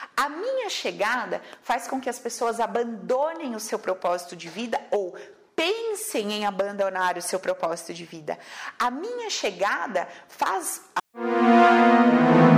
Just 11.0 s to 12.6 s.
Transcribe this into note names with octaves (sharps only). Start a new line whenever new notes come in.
A#3 B3 F4
D#5
D#3 E3 A3 B3 C4